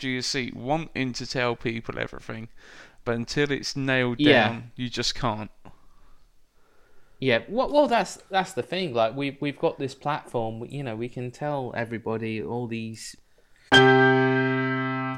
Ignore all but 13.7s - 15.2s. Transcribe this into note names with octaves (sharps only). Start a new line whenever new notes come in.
C3 G4 G6 G7